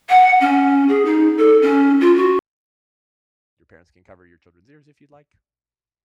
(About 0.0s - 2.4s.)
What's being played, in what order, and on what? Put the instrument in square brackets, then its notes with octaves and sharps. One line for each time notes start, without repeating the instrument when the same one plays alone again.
[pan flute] F#5
C#4
G#4
D#4
A4
C#4
F4
F#4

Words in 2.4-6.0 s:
Your parents can cover your children's ears if you'd like.